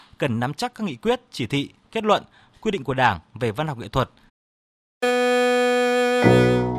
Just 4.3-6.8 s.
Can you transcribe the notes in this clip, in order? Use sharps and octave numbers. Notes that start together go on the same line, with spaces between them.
B3
B1 F#3 B6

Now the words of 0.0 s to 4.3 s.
cần nắm chắc các nghị quyết, chỉ thị, kết luận, quy định của Đảng về văn học nghệ thuật,